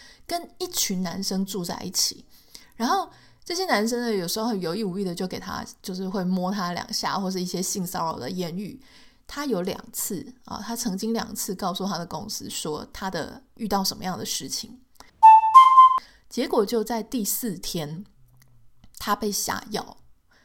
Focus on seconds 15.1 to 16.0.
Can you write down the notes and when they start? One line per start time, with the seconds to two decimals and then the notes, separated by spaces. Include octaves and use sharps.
15.23 A5
15.55 C6
15.77 C6